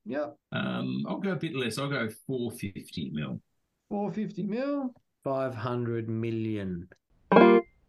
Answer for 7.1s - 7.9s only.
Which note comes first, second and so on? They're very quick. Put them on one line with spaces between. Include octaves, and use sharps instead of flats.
G3 A#3 F4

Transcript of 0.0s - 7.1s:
Yeah. Um, I'll go a bit less. I'll go 450 mil. Four fifty mil. 500 million.